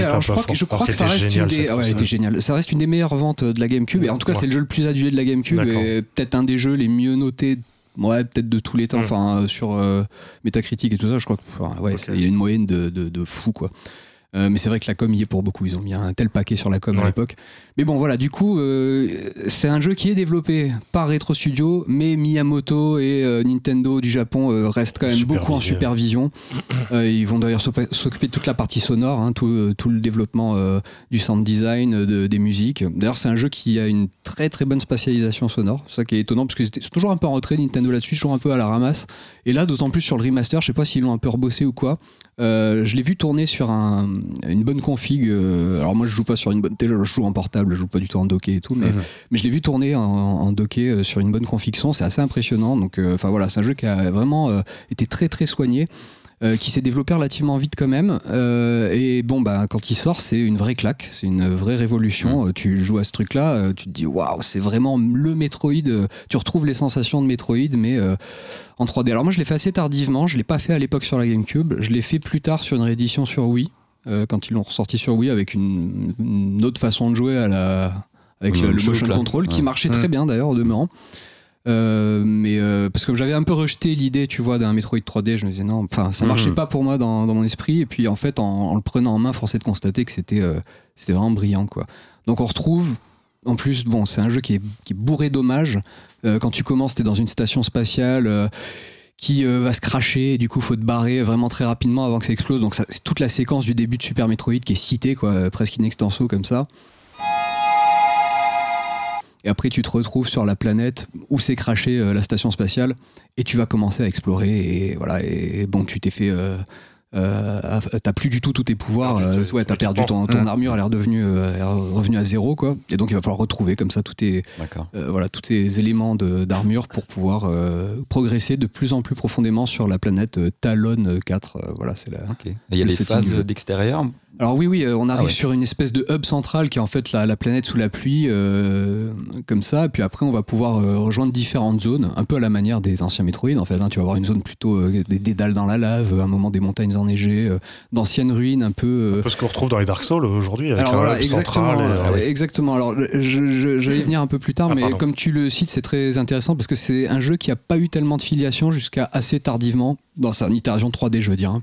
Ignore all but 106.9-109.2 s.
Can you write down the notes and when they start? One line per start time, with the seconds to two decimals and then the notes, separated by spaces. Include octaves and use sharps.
107.16 F5 G#5 A#5 B5 D#6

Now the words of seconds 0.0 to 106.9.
Alors, je crois que, je crois que ça reste une des. ouais, était géniale. Ça reste une des meilleures ventes de la GameCube. Et en tout cas, Ouais. c'est le jeu le plus adulé de la GameCube et peut-être un des jeux les mieux notés. Ouais, peut-être de tous les temps. Mm. Enfin, euh, sur euh, Metacritic et tout ça, je crois que. ouais, ça- il y a une moyenne de, de, de fou, quoi. Euh, mais c'est vrai que la com y est pour beaucoup. Ils ont mis un tel paquet sur la com à l'époque. Mais bon, voilà, du coup, euh, c'est un jeu qui est développé par Retro Studio, mais Miyamoto et euh, Nintendo du Japon restent quand même beaucoup en supervision. Ils vont d'ailleurs s'occuper de toute la partie sonore, hein, tout, tout le développement du sound design, de- des musiques. D'ailleurs, c'est un jeu qui a une très très bonne spatialisation sonore. C'est ça qui est étonnant, parce que c'est toujours un peu en retrait Nintendo là-dessus, toujours un peu à la ramasse. Et là, d'autant plus sur le remaster, je sais pas s'ils l'ont un peu rebossé ou quoi. Je l'ai vu tourner sur un, une bonne config. euh, alors moi, je joue pas sur une bonne télé, je joue en portable, je joue pas du tout en docké et tout, mais, mais je l'ai vu tourner en, en docké euh, sur une bonne config son. C'est assez impressionnant. Donc, euh, enfin voilà, c'est un jeu qui a vraiment euh, été très très soigné. euh, qui s'est développé relativement vite quand même. Euh, et bon, bah, quand il sort, c'est une vraie claque, c'est une vraie révolution. Euh, Tu joues à ce truc-là, euh, tu te dis waouh, c'est vraiment le Metroid. euh, Tu retrouves les sensations de Metroid, mais euh, en 3D. Alors moi, je l'ai fait assez tardivement. Je l'ai pas fait à l'époque sur la GameCube. Je l'ai fait plus tard sur une réédition sur Wii, euh, quand ils l'ont ressorti sur Wii avec une, une autre façon de jouer à la avec Le le, le motion control qui Ouais. marchait très bien d'ailleurs au demeurant. Euh, mais euh, parce que j'avais un peu rejeté l'idée, tu vois, d'un Metroid 3D. Je me disais non, enfin, ça marchait Mhm. pas pour moi dans, dans mon esprit. Et puis en fait, en, en le prenant en main, force est de constater que c'était euh, c'était vraiment brillant, quoi. Donc on retrouve. En plus, bon, c'est un jeu qui est, qui est bourré d'hommages. Euh, quand tu commences, t'es dans une station spatiale. Qui euh, va se cracher. Et du coup faut te barrer vraiment très rapidement avant que ça explose. Donc c'est toute la séquence du début de Super Metroid qui est citée quoi euh, presque in extenso comme ça.